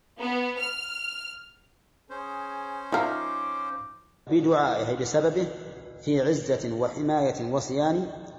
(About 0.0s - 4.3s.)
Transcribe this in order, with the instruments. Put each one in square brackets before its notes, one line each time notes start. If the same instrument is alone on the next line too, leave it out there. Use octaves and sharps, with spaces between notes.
[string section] B3
F6
[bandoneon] C#4 C5 [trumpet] G#4
[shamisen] F3 A#4 [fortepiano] D#4 E5 F5 [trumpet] D6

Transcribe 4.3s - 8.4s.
بدعائه بسببه في عزة وحماية وصيان